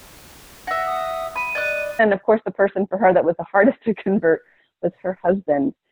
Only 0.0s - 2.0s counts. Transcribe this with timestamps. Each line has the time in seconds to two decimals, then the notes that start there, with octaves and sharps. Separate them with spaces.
0.67 E5 F#5 A#6
0.86 D#6
1.36 B5 D#7
1.55 D5 D#5 F#6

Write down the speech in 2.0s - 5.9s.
And of course, the person for her that was the hardest to convert was her husband.